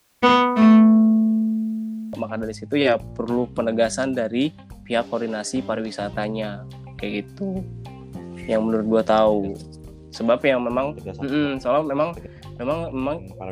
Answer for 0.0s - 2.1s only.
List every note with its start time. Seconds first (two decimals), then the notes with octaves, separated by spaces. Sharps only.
0.23 B3
0.56 A3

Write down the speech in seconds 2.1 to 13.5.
Maka dari situ ya perlu penegasan dari pihak koordinasi pariwisatanya. Kayak gitu. Yang menurut gue tahu sebab yang memang. Mm-mm, soalnya memang memang memang Pariwisata.